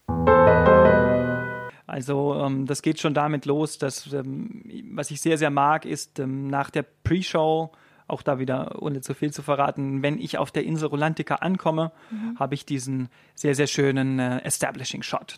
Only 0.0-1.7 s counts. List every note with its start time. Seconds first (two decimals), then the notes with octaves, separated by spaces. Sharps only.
0.08 E2
0.27 E2 A4 C5
0.46 E2 B4 D#5
0.66 G3 A4 C5
0.85 B2 B4 D#5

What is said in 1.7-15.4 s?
Also ähm, das geht schon damit los, dass ähm, was ich sehr, sehr mag, ist ähm, nach der Pre-Show auch da wieder, ohne zu viel zu verraten, wenn ich auf der Insel Rolantica ankomme, mhm. habe ich diesen sehr, sehr schönen äh, Establishing Shot.